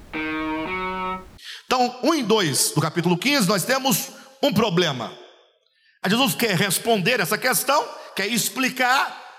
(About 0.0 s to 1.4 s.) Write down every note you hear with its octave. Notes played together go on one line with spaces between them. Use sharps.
D#3
F#3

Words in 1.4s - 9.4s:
Então, 1 e 2 do capítulo 15, nós temos um problema. Jesus quer responder essa questão, quer explicar,